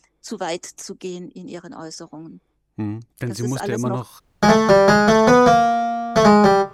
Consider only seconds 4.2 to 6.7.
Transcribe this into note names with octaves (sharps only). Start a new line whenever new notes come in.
G#3
A3
G3
G#3
A3
B3
A#3
A3
G#3
G3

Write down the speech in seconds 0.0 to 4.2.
zu weit zu gehen in ihren Äußerungen. Hm. Denn das sie musste immer noch,